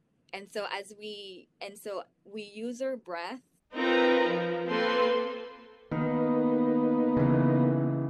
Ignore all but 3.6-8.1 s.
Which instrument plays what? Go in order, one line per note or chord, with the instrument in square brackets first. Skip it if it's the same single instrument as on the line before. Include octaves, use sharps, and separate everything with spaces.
[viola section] C4 D#4 F4 A#4 B4 A#5
F3
A#3 C4 A4 B4 C6
[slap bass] D#3 [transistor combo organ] A#3 B3 D#4
[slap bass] C#3 E3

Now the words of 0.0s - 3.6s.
and so as we and so we use our breath,